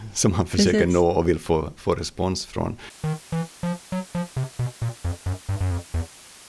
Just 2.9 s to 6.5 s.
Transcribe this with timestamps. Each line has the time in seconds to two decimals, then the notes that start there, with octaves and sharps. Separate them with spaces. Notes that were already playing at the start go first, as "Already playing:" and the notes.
3.04 D#3
3.32 E3
3.63 F3
3.92 F#3
4.15 F3
4.37 C3
4.59 B2
4.82 A#2
5.05 F2
5.26 F#2
5.49 G2
5.61 F#2
5.71 F2
5.94 E2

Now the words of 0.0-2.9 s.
som han försöker Precis. nå och vill få, få respons från.